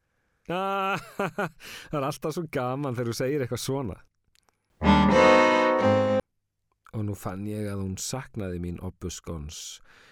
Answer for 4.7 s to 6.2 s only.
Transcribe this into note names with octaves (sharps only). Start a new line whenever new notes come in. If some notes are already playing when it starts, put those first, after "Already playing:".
D#2 G3 G#3 D4
B3 D#4 F#4 A4 B4 C5
G#2 C4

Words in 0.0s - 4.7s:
Ah, það er alltaf svo gaman þegar þú segir eitthvað svona.